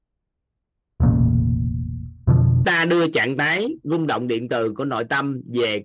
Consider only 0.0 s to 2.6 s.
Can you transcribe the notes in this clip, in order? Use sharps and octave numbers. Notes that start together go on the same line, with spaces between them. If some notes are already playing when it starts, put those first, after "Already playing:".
E1 A1 A#2 C#3
F2 B2 D3 F3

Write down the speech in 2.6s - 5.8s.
ta đưa trạng thái rung động điện từ của nội tâm về